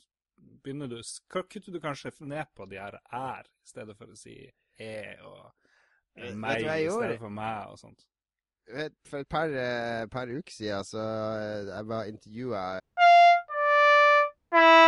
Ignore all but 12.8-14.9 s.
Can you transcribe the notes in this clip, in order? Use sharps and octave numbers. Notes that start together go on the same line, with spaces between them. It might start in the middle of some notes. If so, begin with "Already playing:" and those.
F5
D5
E4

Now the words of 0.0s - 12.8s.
begynner du Kutter du kanskje ned på de her er, i stedet for å si e og meg i stedet for meg og sånt? For et par, uh, par uker siden så uh, jeg var intervjua